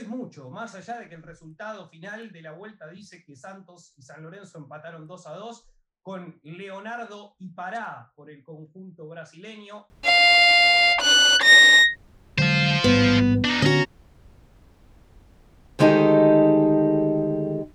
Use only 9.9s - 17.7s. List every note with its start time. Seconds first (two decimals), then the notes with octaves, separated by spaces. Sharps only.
10.05 F5
11.02 F#6
11.43 A#6
12.38 D3 F#3 G#3 F4 C5
12.84 A1 G#2 G3 B3
13.45 D4 D#4
13.62 D3 C#4 F#4 D#5 A#5
15.79 D2 D#3 G#3 D#4 G4 A4